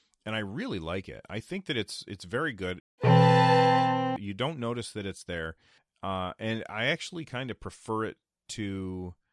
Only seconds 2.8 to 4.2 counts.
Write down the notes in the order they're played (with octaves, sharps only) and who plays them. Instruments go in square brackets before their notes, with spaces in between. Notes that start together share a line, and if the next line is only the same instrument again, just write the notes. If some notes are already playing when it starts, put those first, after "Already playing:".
[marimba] B2 E3 [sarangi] C4 [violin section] B4 A5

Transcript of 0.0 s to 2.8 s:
and I really like it. I think that it's it's very good.